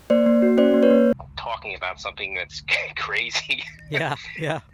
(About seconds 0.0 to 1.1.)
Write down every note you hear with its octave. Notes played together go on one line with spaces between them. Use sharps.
A#3 C5 D5
A#3
F#4
C#4 C5 D5
A#3
B4 C#5
A#3